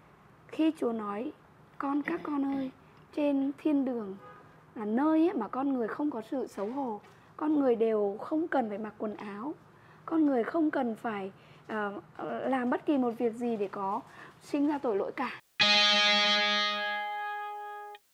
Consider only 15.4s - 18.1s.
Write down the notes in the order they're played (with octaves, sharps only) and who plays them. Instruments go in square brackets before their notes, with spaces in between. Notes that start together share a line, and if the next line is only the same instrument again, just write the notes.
[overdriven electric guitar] G#4 D#5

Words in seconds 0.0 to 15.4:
Khi chúa nói, con, các con ơi, trên thiên đường là nơi ấy mà con người không có sự xấu hổ, con người đều không cần phải mặc quần áo, con người không cần phải uh, làm bất kỳ một việc gì để có sinh ra tội lỗi cả.